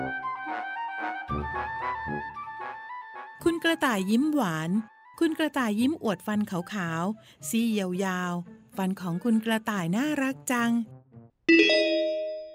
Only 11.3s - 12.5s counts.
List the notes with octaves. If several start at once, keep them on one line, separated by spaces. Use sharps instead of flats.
E4
G#4
D#5